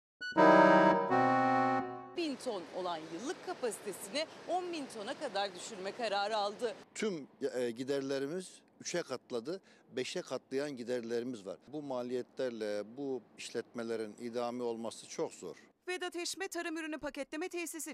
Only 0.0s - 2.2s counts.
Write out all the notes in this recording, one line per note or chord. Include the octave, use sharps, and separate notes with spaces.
F#6
D#3 F#3 G3 D#4 E4
B2 C4 F#4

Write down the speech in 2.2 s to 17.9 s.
bin ton olan yıllık kapasitesini 10 bin tona kadar düşürme kararı aldı. Tüm e, giderlerimiz 3'e katladı, 5'e katlayan giderlerimiz var. Bu maliyetlerle bu işletmelerin idami olması çok zor. Vedat Eşme tarım ürünü paketleme tesisi